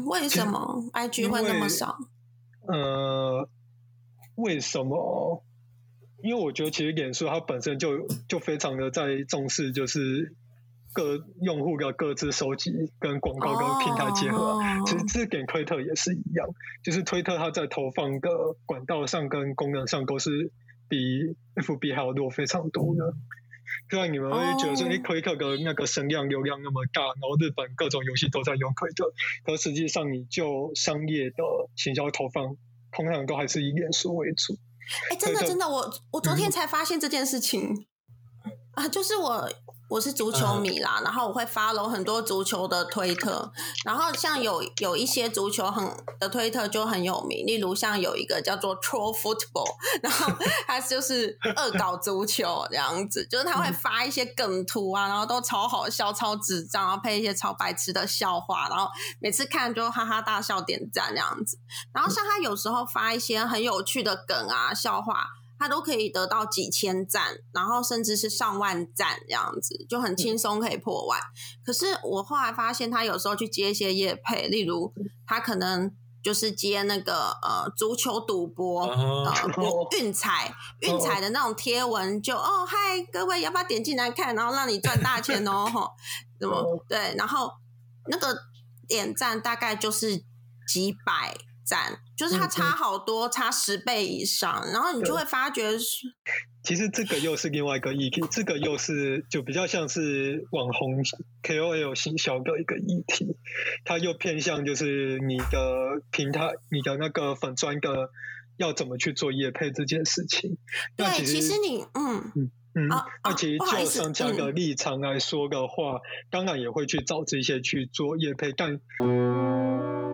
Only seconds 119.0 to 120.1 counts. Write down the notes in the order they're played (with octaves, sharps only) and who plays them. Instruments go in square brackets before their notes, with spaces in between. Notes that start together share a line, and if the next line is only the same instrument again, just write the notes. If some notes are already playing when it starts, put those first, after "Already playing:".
Already playing: [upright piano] B2 [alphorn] B3
[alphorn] C4
D4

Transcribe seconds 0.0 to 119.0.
为什么 IG 会那么少？呃，为什么？因为我觉得其实脸书它本身就就非常的在重视，就是各用户的各自收集跟广告跟平台结合。Oh. 其实这点推特也是一样，就是推特它在投放的管道上跟功能上都是比 FB 还要多非常多的。虽然你们会觉得说，你推特的那个声量流量那么大，然后日本各种游戏都在用推特，可实际上你就商业的行销投放，通常都还是以脸书为主。哎、欸，真的 真的，我我昨天才发现这件事情。啊，就是我 我是足球迷啦，然后我会 follow 很多足球的推特，然后像有有一些足球很的推特就很有名，例如像有一个叫做 Troll Football，然后他就是恶搞足球这样子，就是他会发一些梗图啊，然后都超好笑、超智障，然后配一些超白痴的笑话，然后每次看就哈哈大笑、点赞这样子。然后像他有时候发一些很有趣的梗啊、笑话。他都可以得到几千赞，然后甚至是上万赞这样子，就很轻松可以破万。可是我后来发现，他有时候去接一些业配，例如他可能就是接那个呃足球赌博呃运彩运彩的那种贴文就，就哦嗨各位要不要点进来看，然后让你赚大钱哦 吼，怎么对？然后那个点赞大概就是几百。赞，就是它差好多，嗯、差十倍以上，然后你就会发觉是。其实这个又是另外一个议题，这个又是就比较像是网红 KOL 行销的一个议题，它又偏向就是你的平台、你的那个粉专的要怎么去做业配这件事情。对，其实，其实你嗯嗯嗯，那、啊、其实就商家的立场来说的话，嗯、当然也会去找这些去做业配，但